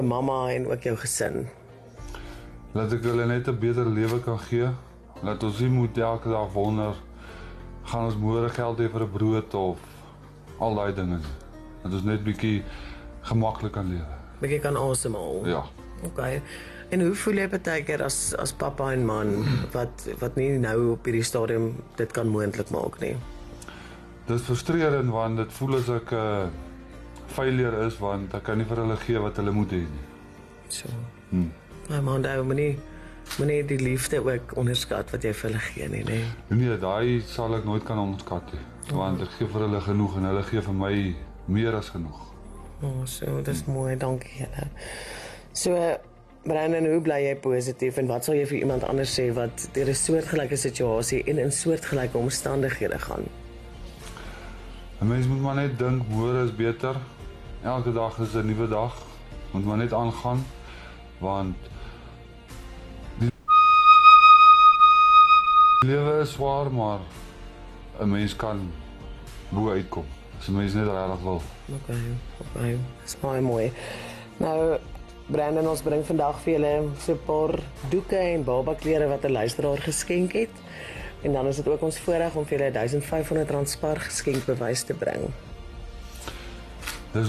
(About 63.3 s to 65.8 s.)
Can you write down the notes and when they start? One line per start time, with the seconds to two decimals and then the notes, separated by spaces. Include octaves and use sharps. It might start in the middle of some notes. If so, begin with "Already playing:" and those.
63.48 D#6
64.79 D#6
65.44 D#6